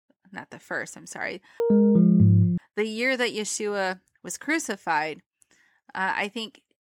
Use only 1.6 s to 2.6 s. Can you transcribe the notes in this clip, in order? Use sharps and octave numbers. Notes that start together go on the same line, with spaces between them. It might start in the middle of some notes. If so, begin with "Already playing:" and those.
Already playing: A#4
G#3
F3
G#2